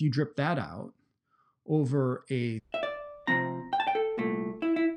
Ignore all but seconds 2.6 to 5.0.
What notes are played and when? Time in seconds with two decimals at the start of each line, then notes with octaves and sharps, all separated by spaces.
2.74 E5
2.83 D5
3.27 C3 F3 C4 A#5
3.73 G5
3.80 A5
3.87 G5
3.95 A4
4.17 C2 A#2 A3
4.62 E4
4.76 E4